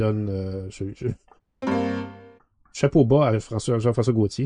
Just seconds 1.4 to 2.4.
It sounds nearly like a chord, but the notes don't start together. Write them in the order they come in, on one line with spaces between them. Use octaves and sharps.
C4 G2 A#3